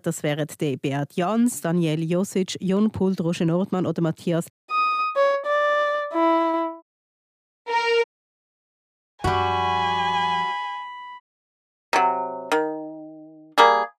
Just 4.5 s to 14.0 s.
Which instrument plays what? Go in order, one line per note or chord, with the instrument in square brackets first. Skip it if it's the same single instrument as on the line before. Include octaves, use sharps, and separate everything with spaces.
[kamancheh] D#6
C#5
D5
E4
[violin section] A#4
[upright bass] F#2 F3 [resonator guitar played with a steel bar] G3 F#4 [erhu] G#5 [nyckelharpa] B5
[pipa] C3 F#3
D#3
G3 A#3 G#4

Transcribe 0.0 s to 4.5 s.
Das wären die Beat Jans, Daniel Josic, Jon Pult, Roger Nordmann oder Matthias